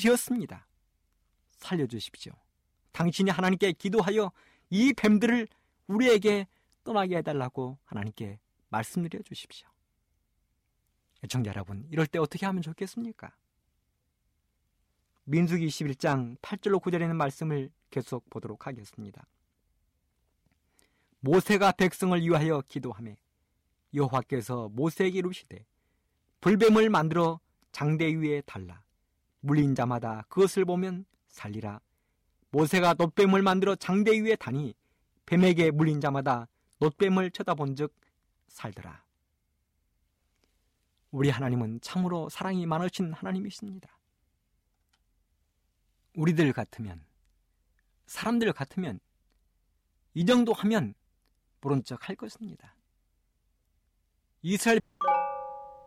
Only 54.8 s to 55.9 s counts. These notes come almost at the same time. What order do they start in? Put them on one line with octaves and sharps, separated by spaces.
D6 C#5 G#5 C5 A#5